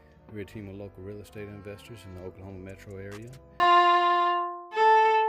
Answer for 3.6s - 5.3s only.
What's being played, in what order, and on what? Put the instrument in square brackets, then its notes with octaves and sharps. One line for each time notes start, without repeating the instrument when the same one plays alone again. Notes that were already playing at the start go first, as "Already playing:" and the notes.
Already playing: [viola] F4
A4